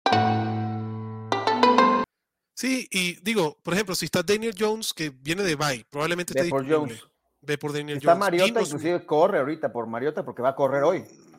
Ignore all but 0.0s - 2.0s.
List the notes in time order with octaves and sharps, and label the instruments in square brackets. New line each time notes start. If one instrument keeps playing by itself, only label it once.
[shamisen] G4
[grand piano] A2 A3 [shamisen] F#4
[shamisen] G4
[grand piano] B3 [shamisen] A4
[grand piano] A3 [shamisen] B4
[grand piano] G3 [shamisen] C5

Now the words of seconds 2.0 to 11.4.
Sí, y digo, por ejemplo, si está Daniel Jones, que viene de bye, probablemente esté por Jones. Ve por Daniel está Mariota, inclusive corre ahorita por Mariota porque va a correr hoy.